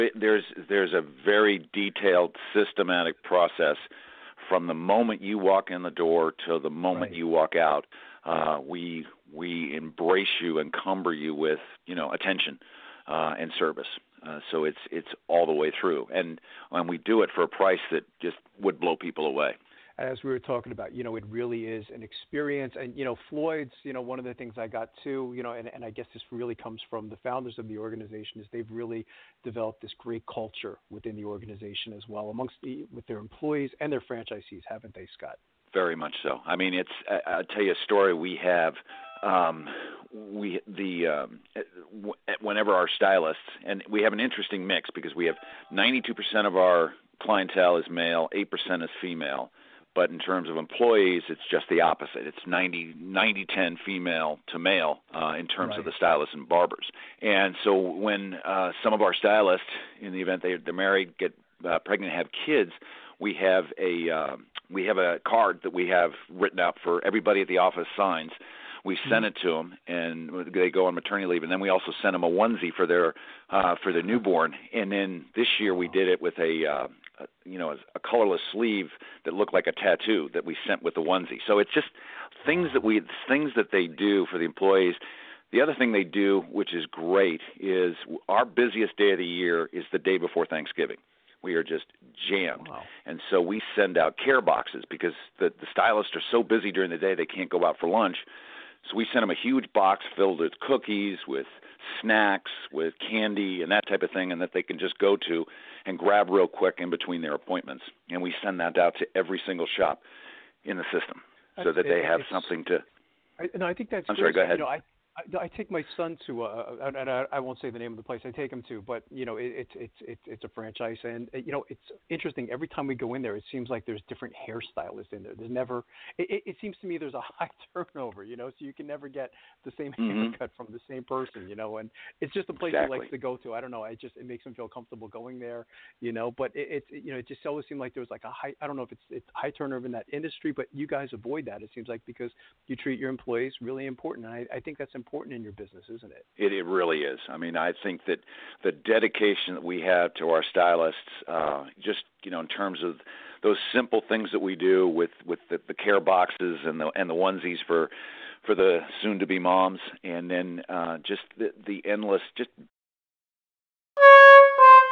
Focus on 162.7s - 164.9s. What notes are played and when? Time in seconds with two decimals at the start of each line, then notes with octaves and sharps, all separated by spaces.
164.00 C#5
164.59 C5